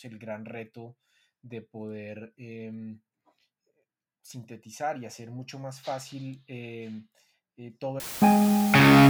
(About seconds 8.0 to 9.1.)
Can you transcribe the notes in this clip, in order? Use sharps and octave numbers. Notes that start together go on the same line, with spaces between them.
G#3 G5 G#5
C#2 C#3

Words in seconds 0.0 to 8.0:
el gran reto de poder em, sintetizar y hacer mucho más fácil em, eh, todo